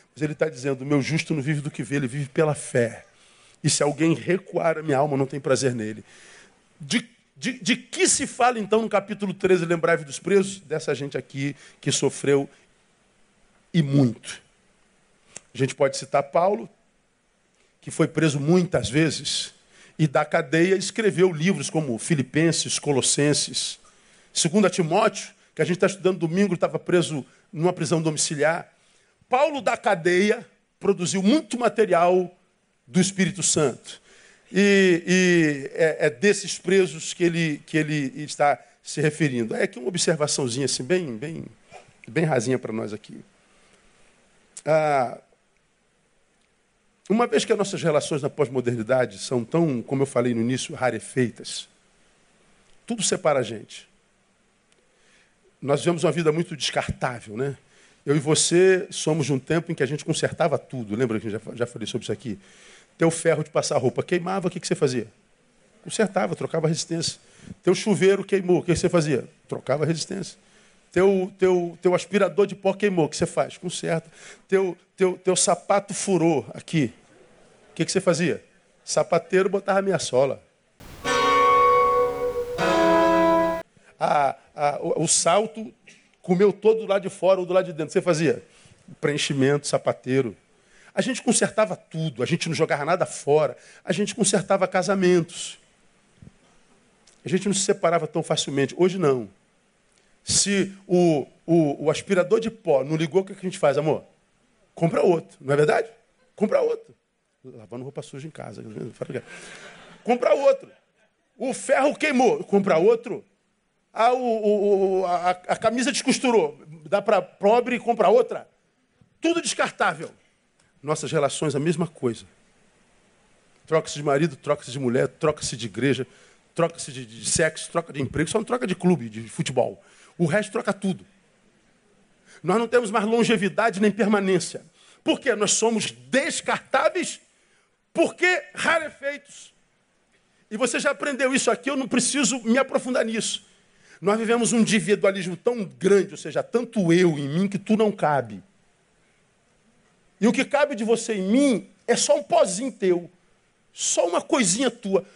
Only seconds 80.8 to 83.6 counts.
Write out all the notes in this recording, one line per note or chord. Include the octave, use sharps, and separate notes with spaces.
C#3 B3 A#4 B4 C#6
F3 G#3 E4